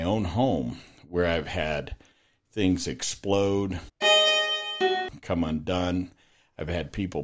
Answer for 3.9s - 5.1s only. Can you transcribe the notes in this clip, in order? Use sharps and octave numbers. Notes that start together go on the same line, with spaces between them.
G#4 D#5
F#4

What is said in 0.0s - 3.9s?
own home where I've had things explode,